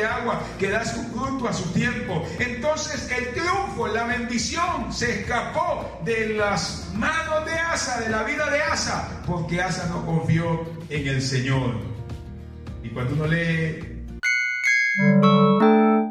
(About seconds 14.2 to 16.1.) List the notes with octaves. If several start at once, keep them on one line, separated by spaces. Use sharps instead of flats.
F#6 C7 C#7
G#6 C7 C#7
D3 F#3 G3
A4 C#6 E6
A3 D4 A4 G5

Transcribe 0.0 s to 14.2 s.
agua, que da su fruto a su tiempo. Entonces el triunfo, la bendición se escapó de las manos de Asa, de la vida de Asa, porque Asa no confió en el Señor. Y cuando uno lee